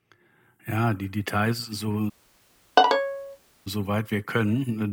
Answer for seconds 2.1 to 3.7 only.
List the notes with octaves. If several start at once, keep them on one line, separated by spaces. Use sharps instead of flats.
F#5
B5
C#5